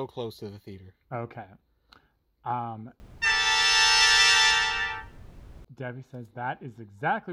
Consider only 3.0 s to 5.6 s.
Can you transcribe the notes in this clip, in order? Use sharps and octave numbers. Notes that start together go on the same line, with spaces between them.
G4 A4 A#4 A5